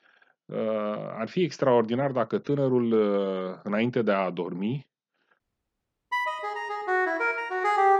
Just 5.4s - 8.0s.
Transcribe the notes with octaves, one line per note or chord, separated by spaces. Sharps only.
B5
D#5
G#4
A#5
G#4
F#4
E4
A#4
A#5
F#4
G#4
G4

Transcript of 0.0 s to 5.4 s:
Uh, ar fi extraordinar dacă tânărul, uh, înainte de a adormi,